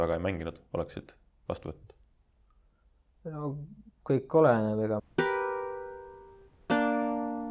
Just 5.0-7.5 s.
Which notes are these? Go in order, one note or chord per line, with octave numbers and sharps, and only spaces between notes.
G4 A#4 B4
A#3 D4